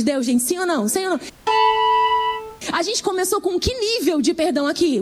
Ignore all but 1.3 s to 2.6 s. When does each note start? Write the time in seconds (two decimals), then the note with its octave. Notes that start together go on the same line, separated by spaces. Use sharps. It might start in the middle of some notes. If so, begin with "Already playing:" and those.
1.47 A4 B5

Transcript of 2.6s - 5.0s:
A gente começou com que nível de perdão aqui?